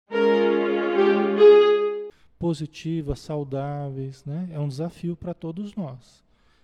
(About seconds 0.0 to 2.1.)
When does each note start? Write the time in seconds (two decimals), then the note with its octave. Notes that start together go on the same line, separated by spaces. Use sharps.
0.12 G#3 C#4 F4 A#4
0.96 G4
1.38 G#4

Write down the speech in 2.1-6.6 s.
positivas, saudáveis, né? É um desafio para todos nós,